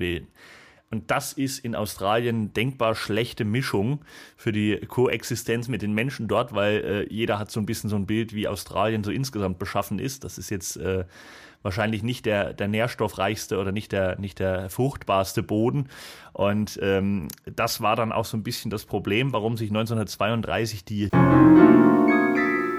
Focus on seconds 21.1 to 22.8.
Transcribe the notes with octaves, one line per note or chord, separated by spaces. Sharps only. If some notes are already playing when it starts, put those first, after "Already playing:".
F1 C#4
C4 D#4 E4
A3 A#3 D4 F4 F#4
D#6 G#6 C#7
E6 A6 B6 C7 D7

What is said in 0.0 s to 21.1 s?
bilden. Und das ist in Australien denkbar schlechte Mischung für die Koexistenz mit den Menschen dort, weil äh, jeder hat so ein bisschen so ein Bild, wie Australien so insgesamt beschaffen ist. Das ist jetzt äh, wahrscheinlich nicht der, der nährstoffreichste oder nicht der, nicht der fruchtbarste Boden. Und ähm, das war dann auch so ein bisschen das Problem, warum sich 1932 die